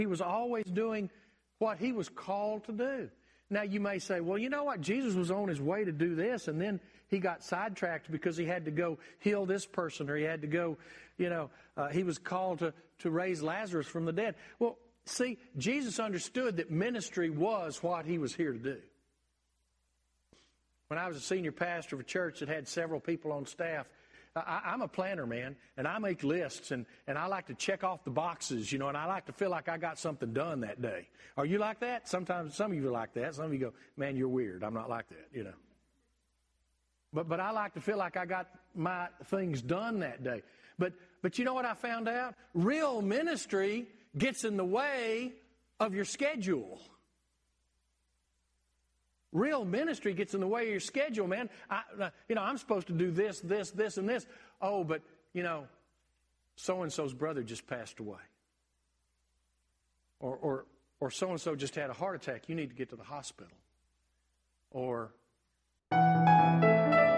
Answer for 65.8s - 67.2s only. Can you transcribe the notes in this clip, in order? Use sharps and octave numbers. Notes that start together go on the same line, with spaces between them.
E3 F#5
E3
G#5
E3
A3 E5
D4
E5
D5